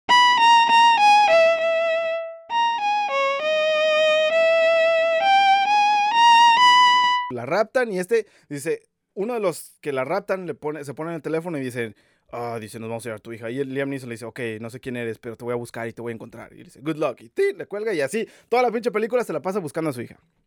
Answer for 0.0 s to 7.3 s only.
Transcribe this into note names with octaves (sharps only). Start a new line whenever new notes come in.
B5
A#5
A#5
G#5
E5
E5
A#5
G#5
C#5
D#5
E5
G5
G#5
A#5
B5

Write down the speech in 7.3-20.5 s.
La raptan y este dice, uno de los que la raptan le pone, se pone en el teléfono y dice, ah, dice, nos vamos a llevar a tu hija. Y el Liam Neeson le dice, ok, no sé quién eres, pero te voy a buscar y te voy a encontrar. Y le dice, good luck. Y le cuelga y así, toda la pinche película se la pasa buscando a su hija.